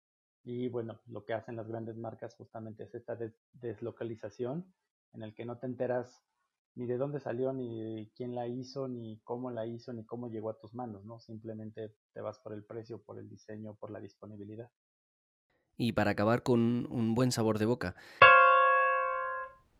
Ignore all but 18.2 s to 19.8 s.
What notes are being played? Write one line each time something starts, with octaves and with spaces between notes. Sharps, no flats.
C5 C#5 F5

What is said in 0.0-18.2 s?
Y bueno, lo que hacen las grandes marcas justamente es esta deslocalización en el que no te enteras ni de dónde salió, ni quién la hizo, ni cómo la hizo, ni cómo llegó a tus manos, ¿no? Simplemente te vas por el precio, por el diseño, por la disponibilidad. Y para acabar con un buen sabor de boca,